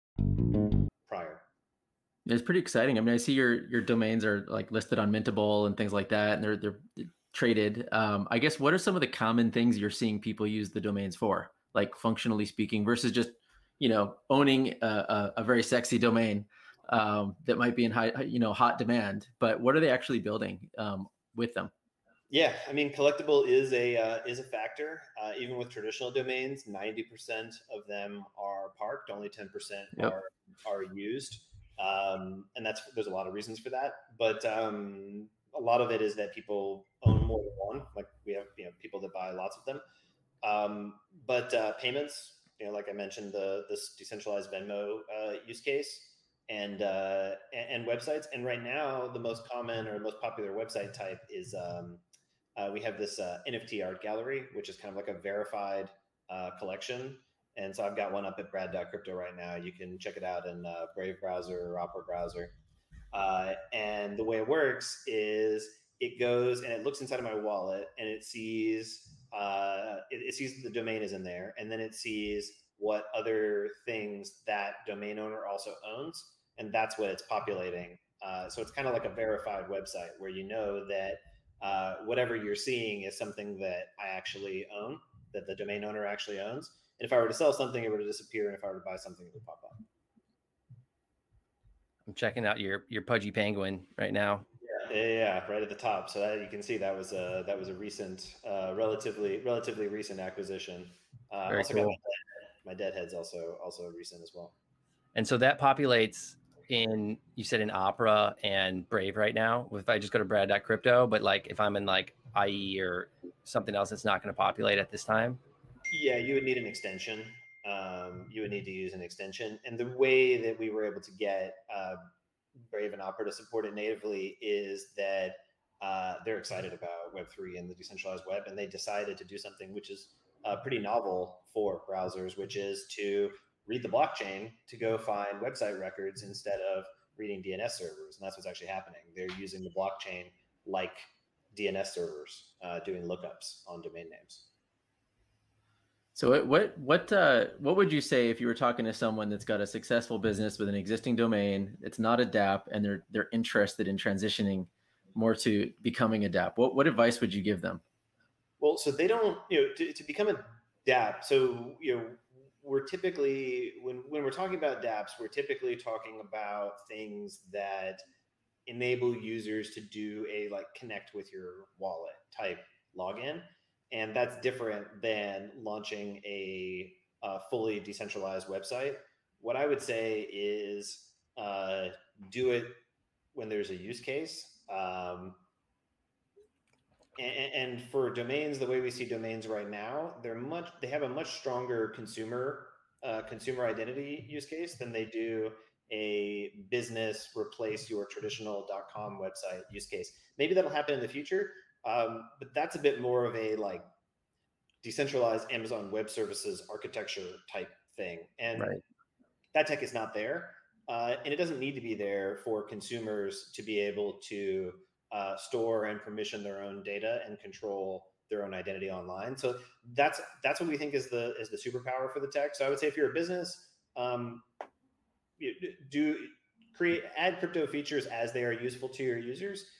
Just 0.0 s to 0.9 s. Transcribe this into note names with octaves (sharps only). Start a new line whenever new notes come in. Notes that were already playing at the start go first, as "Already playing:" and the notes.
G1
A#1
G#2
G1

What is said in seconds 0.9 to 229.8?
prior. It's pretty exciting. I mean, I see your your domains are like listed on Mintable and things like that, and they're they're traded. Um, I guess what are some of the common things you're seeing people use the domains for, like functionally speaking, versus just you know owning a, a, a very sexy domain um, that might be in high you know hot demand, but what are they actually building um, with them? Yeah, I mean, collectible is a uh, is a factor. Uh, even with traditional domains, ninety percent of them are parked. Only ten percent yep. are are used um, and that's there's a lot of reasons for that. But um, a lot of it is that people own more than one. Like we have you know people that buy lots of them. Um, but uh, payments, you know, like I mentioned, the this decentralized Venmo uh, use case and, uh, and, and websites. And right now, the most common or most popular website type is um, uh, we have this uh, NFT art gallery, which is kind of like a verified uh, collection and so I've got one up at brad.crypto right now. You can check it out in uh, Brave browser or Opera browser. Uh, and the way it works is it goes and it looks inside of my wallet and it sees uh, it, it, sees the domain is in there, and then it sees what other things that domain owner also owns, and that's what it's populating. Uh, so it's kind of like a verified website where you know that uh, whatever you're seeing is something that I actually own, that the domain owner actually owns and if I were to sell something, it would disappear. And if I were to buy something, it would pop up. I'm checking out your your pudgy penguin right now. Yeah, right at the top. So that, you can see that was a that was a recent, uh, relatively relatively recent acquisition. Uh, also cool. my, dead, my deadhead's also also recent as well. And so that populates in you said in Opera and Brave right now. If I just go to Brad.crypto, but like if I'm in like IE or something else that's not going to populate at this time. Yeah, you would need an extension. Um, you would need to use an extension. And the way that we were able to get uh, Brave and Opera to support it natively is that uh, they're excited about Web3 and the decentralized web, and they decided to do something which is uh, pretty novel for browsers, which is to read the blockchain to go find website records instead of reading DNS servers. And that's what's actually happening. They're using the blockchain like DNS servers, uh, doing lookups on domain names. So what what uh, what would you say if you were talking to someone that's got a successful business with an existing domain, it's not a DApp, and they're they're interested in transitioning more to becoming a DApp? What what advice would you give them? Well, so they don't you know to, to become a DApp. So you know we're typically when when we're talking about DApps, we're typically talking about things that enable users to do a like connect with your wallet type login and that's different than launching a, a fully decentralized website. What I would say is uh, do it when there's a use case. Um, and, and, for domains, the way we see domains right now, they're much they have a much stronger consumer uh, consumer identity use case than they do a business replace your traditional .com website use case. Maybe that'll happen in the future, um, but that's a bit more of a like decentralized Amazon Web Services architecture type thing, and right. that tech is not there, uh, and it doesn't need to be there for consumers to be able to uh, store and permission their own data and control their own identity online. So that's that's what we think is the is the superpower for the tech. So I would say if you're a business, um, do create add crypto features as they are useful to your users.